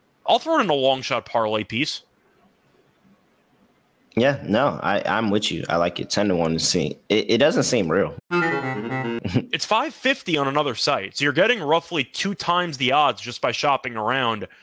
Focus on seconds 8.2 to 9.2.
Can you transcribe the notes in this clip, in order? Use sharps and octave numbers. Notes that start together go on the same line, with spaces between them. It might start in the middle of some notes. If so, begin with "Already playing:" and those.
F3
E3
C#3
C3
G#2
A#2
C3
A#2